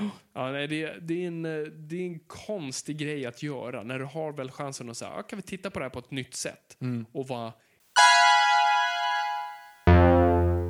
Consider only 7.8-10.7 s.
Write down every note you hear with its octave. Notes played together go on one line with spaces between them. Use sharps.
F5 G#5 B5 F#6
F2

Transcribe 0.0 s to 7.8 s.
Ja, nej, det, det, är en, eh, det är en konstig grej att göra när du har väl chansen att säga, ah, kan vi titta på det här på ett nytt sätt Mm. och vara